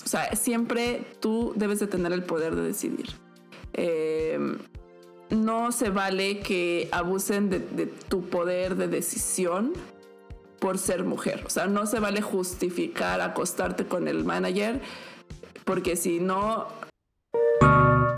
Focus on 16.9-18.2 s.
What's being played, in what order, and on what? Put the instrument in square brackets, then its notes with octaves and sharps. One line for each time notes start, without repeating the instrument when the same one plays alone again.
[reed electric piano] A#4 [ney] D5
[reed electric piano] D2 [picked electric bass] B2 [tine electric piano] C#6 D#6 F6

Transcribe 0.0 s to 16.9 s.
O sea, siempre tú debes de tener el poder de decidir. Eh, no se vale que abusen de, tu poder de decisión por ser mujer. O sea, no se vale justificar acostarte con el manager porque si no,